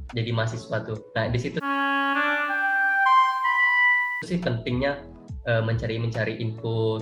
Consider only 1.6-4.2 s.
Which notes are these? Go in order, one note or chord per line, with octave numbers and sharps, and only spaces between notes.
C#4
D4
G5
C6
B5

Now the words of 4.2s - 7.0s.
sih pentingnya uh, mencari mencari info